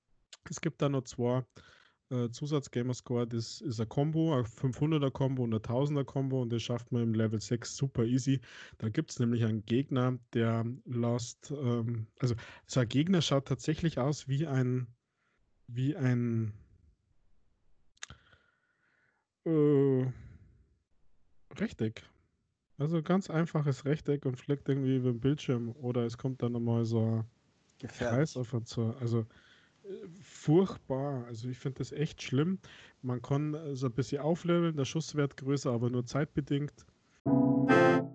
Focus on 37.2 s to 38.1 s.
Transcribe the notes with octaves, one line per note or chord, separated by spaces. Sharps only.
C2 C#3 B3
A1 C3 F3 C4 A4